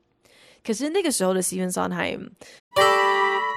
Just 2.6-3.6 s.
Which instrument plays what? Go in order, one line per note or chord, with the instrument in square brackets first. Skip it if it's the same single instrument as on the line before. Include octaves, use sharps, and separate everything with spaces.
[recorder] G4 [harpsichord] A4 D5 [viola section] B5 [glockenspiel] C#6 A#6 B6